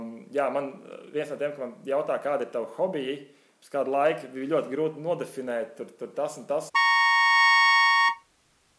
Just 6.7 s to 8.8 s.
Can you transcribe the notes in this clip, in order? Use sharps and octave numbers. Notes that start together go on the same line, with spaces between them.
A#5 C#6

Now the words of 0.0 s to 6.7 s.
jā, man viens no tiem, kas man jautā, kāda ir tava hobija, Uz kādu laiku bija ļoti grūti nodefinēt, tur, tur tas un tas.